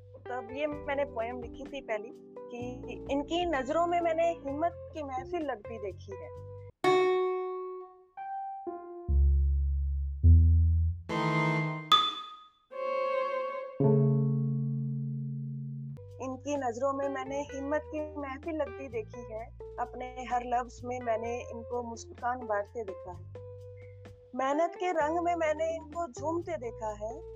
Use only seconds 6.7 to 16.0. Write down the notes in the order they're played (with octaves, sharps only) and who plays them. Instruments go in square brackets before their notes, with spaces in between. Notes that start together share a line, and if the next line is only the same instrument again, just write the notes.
[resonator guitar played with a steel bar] F#4
[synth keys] G5
F4
C#2
E2
[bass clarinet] D#3 [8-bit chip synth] E3 A3 [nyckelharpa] D#4 C6
[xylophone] D#6
[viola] C5 C#5
[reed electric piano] C#3 A3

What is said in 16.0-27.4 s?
इनकी नज़रों में मैंने हिम्मत की महफिल लगती देखी है। अपने हर लफ्ज में मैंने इनको मुस्कान बांटते देखा है। मेहनत के रंग में मैंने इनको झूमते देखा है।